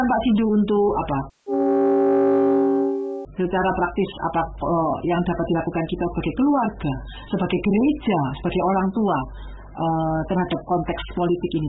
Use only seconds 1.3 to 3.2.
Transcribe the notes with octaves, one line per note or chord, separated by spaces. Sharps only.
C#4 G4